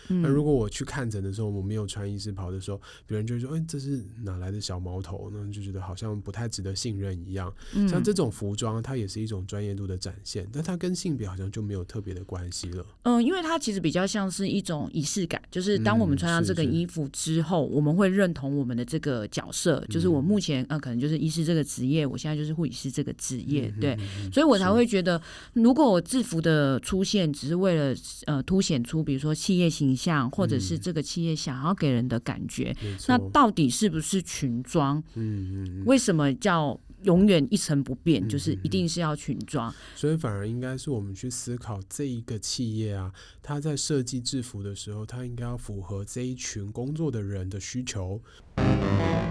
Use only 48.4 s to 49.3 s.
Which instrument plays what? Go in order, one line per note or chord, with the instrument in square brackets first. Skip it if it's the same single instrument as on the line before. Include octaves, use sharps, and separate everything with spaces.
[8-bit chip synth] B1 G#2 C3
G#1 G2
F#2 E3
A1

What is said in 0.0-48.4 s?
嗯、那如果我去看诊的时候，我没有穿医师袍的时候，别人就会说，哎，这是哪来的小毛头？呢就觉得好像不太值得信任一样。嗯、像这种服装，它也是一种专业度的展现，但它跟性别好像就没有特别的关系了。嗯，因为它其实比较像是一种仪式感，就是当我们穿上这个衣服之后，嗯、我们会认同我们的这个角色，就是我目前呃可能就是医师这个职业，我现在就是护理师这个职业，嗯、对，所以我才会觉得，如果我制服的出现只是为了呃凸显出比如说企业形象，或者是这个企业想要给人的感觉，嗯、那到底是不是裙装？嗯嗯，为什么叫？永远一成不变，就是一定是要裙装，嗯，所以反而应该是我们去思考这一个企业啊，他在设计制服的时候，他应该要符合这一群工作的人的需求。